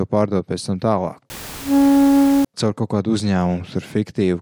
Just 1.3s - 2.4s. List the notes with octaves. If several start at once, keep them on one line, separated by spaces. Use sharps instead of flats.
C#4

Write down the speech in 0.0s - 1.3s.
to pārdod pēc tam tālāk.